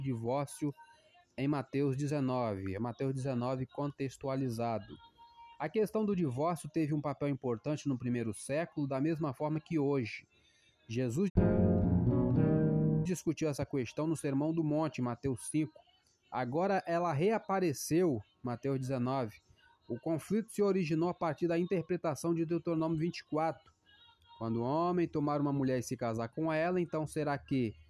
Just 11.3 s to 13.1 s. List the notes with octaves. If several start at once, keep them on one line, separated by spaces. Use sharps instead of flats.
F#2 A2 F3 G#3
A#1 F2
B2 C#4
A1 D#3 G3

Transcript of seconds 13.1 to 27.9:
discutiu essa questão no Sermão do Monte, Mateus 5. Agora ela reapareceu, Mateus 19 o conflito se originou a partir da interpretação de Deuteronômio 24. Quando o homem tomar uma mulher e se casar com ela, então será que,